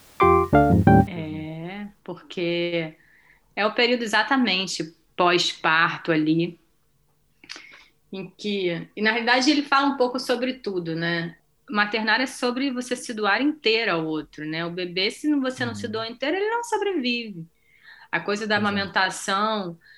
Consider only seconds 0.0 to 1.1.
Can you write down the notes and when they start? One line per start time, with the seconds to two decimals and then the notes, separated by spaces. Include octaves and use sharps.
0.20 F2 F4 G4 C6 D6
0.53 D2 D4 A4 F5
0.70 F2 G#2
0.87 D#2 A2 G3 C#4 G5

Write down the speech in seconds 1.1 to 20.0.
É, porque é o período exatamente pós-parto ali, em que, e na realidade ele fala um pouco sobre tudo, né? Maternar é sobre você se doar inteira ao outro, né? O bebê, se você não se uhum. doa inteiro, ele não sobrevive. A coisa da amamentação,